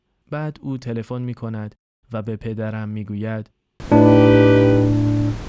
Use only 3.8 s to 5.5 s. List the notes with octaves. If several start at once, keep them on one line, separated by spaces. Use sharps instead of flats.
A2 D4 D#4 G4 B4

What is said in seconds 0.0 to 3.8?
بعد او تلفن می کند و به پدرم می گوید